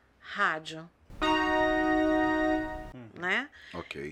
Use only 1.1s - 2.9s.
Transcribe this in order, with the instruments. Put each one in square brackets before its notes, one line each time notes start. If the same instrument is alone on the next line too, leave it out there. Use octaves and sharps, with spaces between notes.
[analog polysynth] D#4 F#4 A#5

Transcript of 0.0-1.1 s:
rádio,